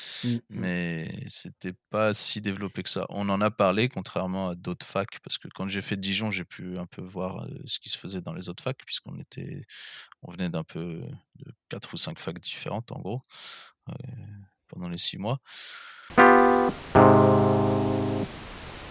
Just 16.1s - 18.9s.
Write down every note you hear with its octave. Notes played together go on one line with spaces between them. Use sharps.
B3 F4 G4
G#2 C3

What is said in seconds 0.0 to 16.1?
mh. mais c'était pas si développé que ça. On en a parlé contrairement à d'autres facs parce que quand j'ai fait Dijon, j'ai pu un peu voir, heu, ce qui se faisait dans les autres facs puisqu'on était on venait d'un peu de 4 ou 5 facs différentes en gros, heu, pendant les 6 mois.